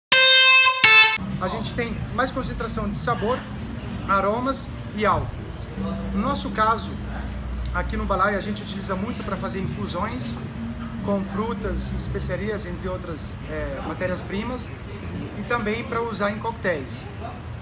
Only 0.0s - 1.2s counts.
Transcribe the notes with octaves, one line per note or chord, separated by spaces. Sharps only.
C5
A4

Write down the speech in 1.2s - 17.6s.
a gente tem mais concentração de sabor, aromas e álcool. No nosso caso, aqui no Balai a gente utiliza muito para fazer infusões com frutas, especiarias, entre outras eh, matérias-primas, e também para usar em coquetéis.